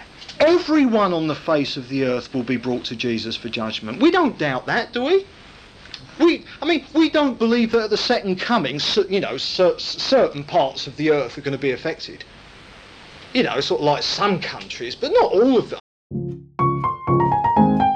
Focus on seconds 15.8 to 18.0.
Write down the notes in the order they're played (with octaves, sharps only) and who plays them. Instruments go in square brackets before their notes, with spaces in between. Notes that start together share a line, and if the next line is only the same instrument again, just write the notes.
[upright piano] C#2 C#3 F3
C#2 C#3 F3 C#6
C6
C#2 C#3 F3 C#6
A#5
G#5
A#5
D#2 D#3 G#3 C4 G#5
G5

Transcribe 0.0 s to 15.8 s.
everyone on the face of the earth will be brought to Jesus for judgment. We don't doubt that, do we? We, I mean, we don't believe that at the second coming, you know, certain parts of the earth are going to be affected you know, sort of like some countries, but not all of them.